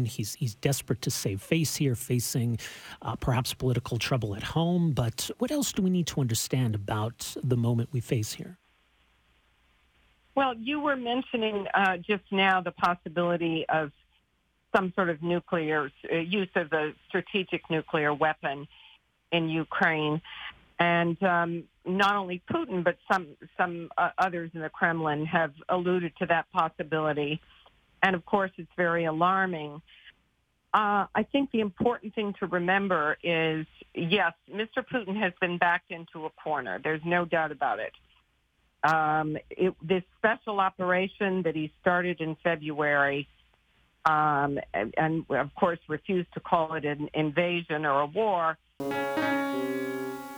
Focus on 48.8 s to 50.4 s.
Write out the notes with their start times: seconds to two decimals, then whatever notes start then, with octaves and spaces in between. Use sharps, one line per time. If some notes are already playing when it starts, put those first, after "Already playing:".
Already playing: C#3
48.91 C#4
49.17 D#4
49.22 C#4
49.53 C3